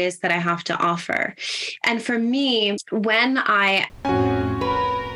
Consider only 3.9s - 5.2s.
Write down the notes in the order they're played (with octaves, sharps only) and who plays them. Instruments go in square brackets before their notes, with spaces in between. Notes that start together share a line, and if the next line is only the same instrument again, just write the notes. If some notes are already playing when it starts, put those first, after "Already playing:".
[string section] F2 A2 C4 [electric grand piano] C#4 F#4 [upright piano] G#5
[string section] A#4 [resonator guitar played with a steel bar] B4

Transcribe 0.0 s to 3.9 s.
is that I have to offer. And for me, when I